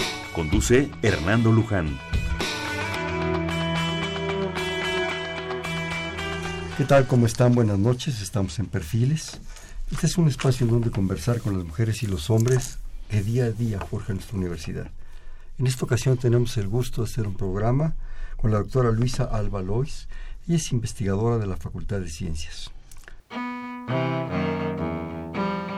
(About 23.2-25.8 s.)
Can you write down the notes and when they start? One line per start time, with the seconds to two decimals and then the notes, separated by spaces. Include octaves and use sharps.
23.31 B3
23.87 C3 E3
24.29 F#2 D#3 A#3
24.78 E2
25.33 F3 G3